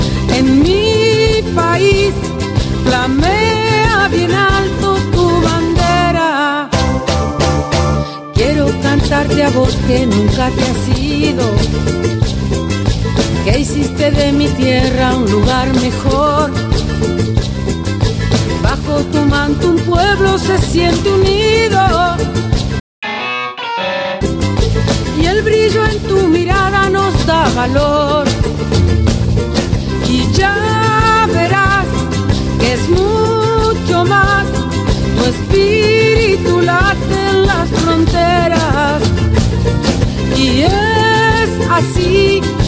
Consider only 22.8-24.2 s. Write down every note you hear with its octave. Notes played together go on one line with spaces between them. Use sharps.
A3 G#4
B3 F#4
A#4 B4
F#3 G3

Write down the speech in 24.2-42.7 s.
y el brillo en tu mirada nos da valor. Y ya espíritu late en las fronteras. Y es así